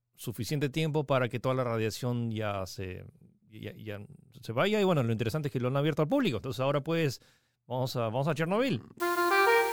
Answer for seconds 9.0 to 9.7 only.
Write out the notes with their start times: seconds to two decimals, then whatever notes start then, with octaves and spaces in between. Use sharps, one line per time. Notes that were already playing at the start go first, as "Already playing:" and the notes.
9.01 F4
9.17 F4
9.30 G4
9.46 A#4